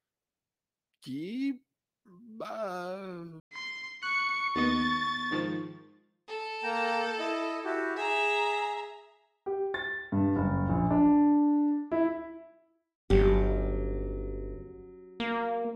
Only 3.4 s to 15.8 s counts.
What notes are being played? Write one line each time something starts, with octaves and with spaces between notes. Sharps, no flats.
C6
C#6 F#6 C#7
D#2 B3 D#5 A6
G#2 D#3 F3
A4
A#3 G5 A#5
E4 D#5
E4 F#4 G4
G#4 E5 A#5
G4
A6
G2
F#1
A#1
D4
E4
G1 F#3 C#4 G4
A#3